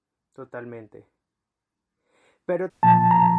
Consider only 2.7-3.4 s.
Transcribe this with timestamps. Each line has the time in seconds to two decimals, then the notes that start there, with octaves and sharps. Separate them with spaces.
2.83 A#2 F3 A5
3.11 A#5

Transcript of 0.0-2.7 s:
Totalmente. Pero